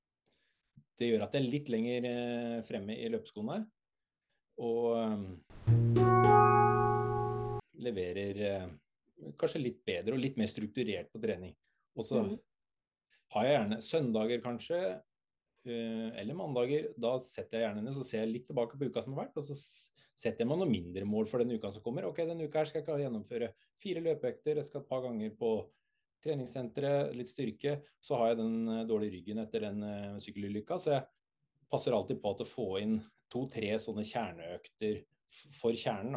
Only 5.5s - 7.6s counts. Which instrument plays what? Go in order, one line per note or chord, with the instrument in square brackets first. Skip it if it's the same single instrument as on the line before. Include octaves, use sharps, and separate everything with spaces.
[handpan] A#2
F#4
G#4